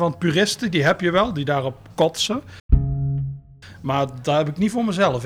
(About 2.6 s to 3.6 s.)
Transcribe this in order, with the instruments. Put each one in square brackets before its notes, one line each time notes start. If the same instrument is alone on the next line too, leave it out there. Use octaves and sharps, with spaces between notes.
[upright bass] C#3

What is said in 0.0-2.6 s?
van puristen, die heb je wel, die daarop kotsen.